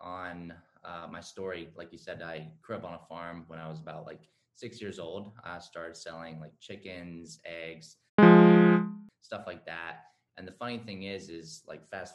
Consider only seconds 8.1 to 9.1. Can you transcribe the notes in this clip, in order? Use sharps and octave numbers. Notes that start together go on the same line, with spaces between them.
F3 G#3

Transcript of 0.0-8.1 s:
on uh, my story, like you said, I grew up on a farm when I was about like six years old. I started selling like chickens, eggs,